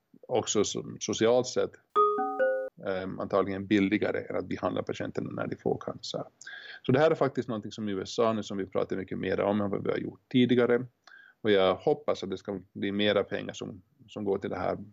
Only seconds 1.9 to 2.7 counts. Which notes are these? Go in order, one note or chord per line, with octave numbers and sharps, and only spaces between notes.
G#4 D#6
C#4
C5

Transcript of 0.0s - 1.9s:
också socialt sett